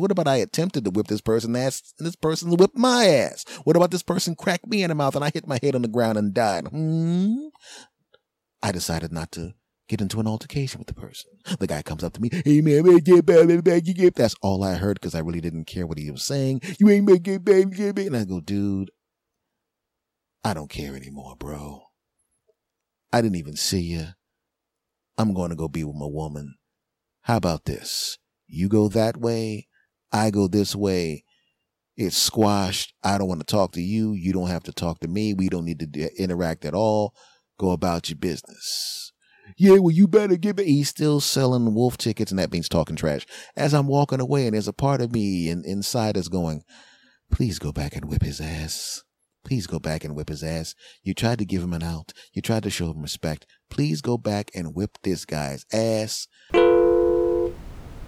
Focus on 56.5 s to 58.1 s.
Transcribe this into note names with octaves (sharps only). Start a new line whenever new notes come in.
F4 A4 B4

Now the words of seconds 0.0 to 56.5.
What about I attempted to whip this person's ass and this person whipped my ass? What about this person cracked me in the mouth and I hit my head on the ground and died? Hmm? I decided not to get into an altercation with the person. The guy comes up to me, hey man, that's all I heard because I really didn't care what he was saying. You ain't making baby, and I go, dude, I don't care anymore, bro. I didn't even see you. I'm going to go be with my woman. How about this? You go that way. I go this way. It's squashed. I don't want to talk to you. You don't have to talk to me. We don't need to interact at all. Go about your business. Yeah, well, you better give it. He's still selling wolf tickets and that means talking trash. As I'm walking away and there's a part of me in, inside that's going, please go back and whip his ass. Please go back and whip his ass. You tried to give him an out. You tried to show him respect. Please go back and whip this guy's ass.